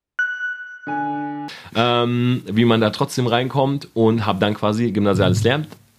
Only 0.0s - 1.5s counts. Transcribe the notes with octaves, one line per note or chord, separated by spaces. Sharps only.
F#6
D3 G#5